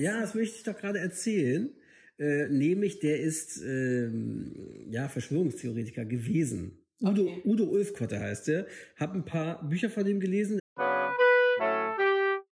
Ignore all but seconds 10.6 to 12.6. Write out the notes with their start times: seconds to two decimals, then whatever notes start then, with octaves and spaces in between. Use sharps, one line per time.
10.78 C#3 F#3 B3 D4 B4
11.19 B4
11.59 A2 F#3 A3 C#4 A4
11.99 G4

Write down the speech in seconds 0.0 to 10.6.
Ja, das möchte ich doch gerade erzählen. Äh, nämlich, der ist ähm, ja Verschwörungstheoretiker gewesen. Udo, Okay. Udo Ulfkotte heißt der. Hab ein paar Bücher von dem gelesen.